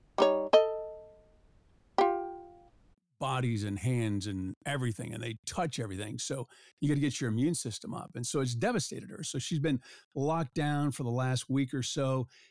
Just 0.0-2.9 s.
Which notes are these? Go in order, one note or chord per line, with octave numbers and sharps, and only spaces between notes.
G3 D#4 C#5
A4 D#5
F4 G4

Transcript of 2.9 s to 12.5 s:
bodies and hands and everything, and they touch everything. So you got to get your immune system up. And so it's devastated her. So she's been locked down for the last week or so.